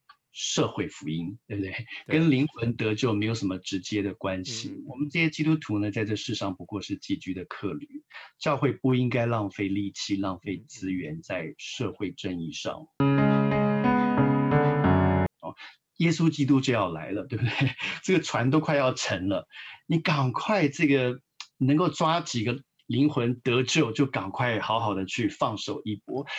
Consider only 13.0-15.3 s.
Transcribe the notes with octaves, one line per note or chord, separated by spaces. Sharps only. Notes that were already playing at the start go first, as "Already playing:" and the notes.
Already playing: C#3
G#3
G#3
B3
C#3
D3
F#2